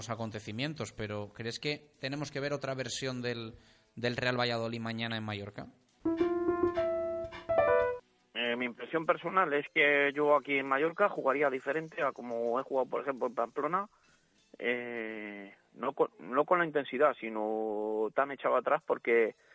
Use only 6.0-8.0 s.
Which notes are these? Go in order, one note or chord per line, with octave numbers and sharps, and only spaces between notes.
E4
F4
F4
F4
E5
E5
D5
B4